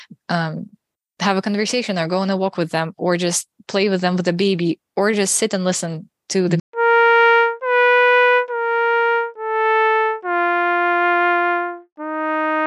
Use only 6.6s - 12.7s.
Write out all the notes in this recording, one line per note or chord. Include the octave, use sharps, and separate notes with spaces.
A#4
B4
A#4
A4
F4
D#4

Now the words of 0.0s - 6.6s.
um, have a conversation or go on a walk with them or just play with them with a baby or just sit and listen to the mm-hmm.